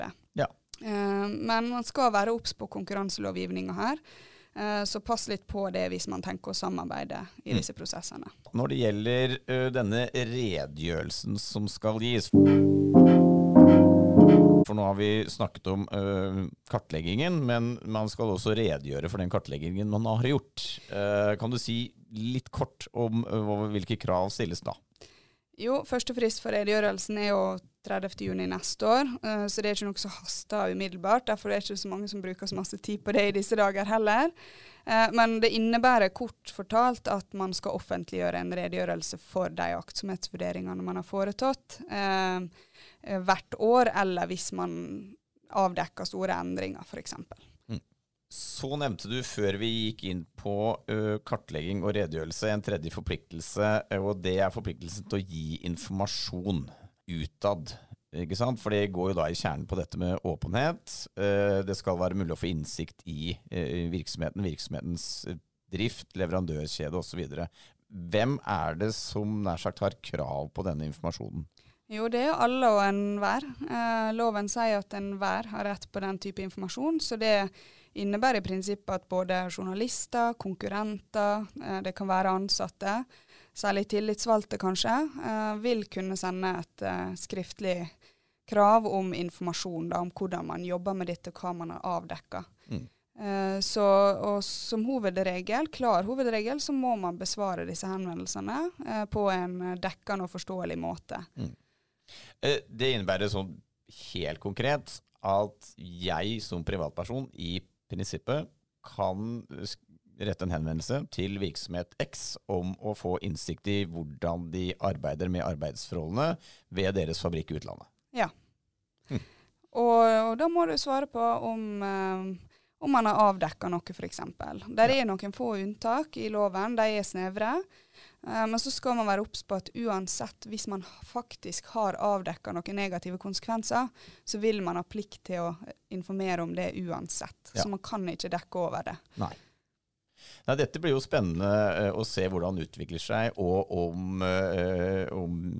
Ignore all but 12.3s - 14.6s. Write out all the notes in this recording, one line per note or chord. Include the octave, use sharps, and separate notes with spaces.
G2 D3 G3
F3 C4 D#4 G4
G2 F3 C4 D#4
D3 F3 G#3 D#4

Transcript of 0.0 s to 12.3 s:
det. Ja. Eh, men man skal være obs på konkurranselovgivninga her. Eh, så pass litt på det hvis man tenker å samarbeide i mm. disse prosessene. Når det gjelder denne redegjørelsen som skal gis,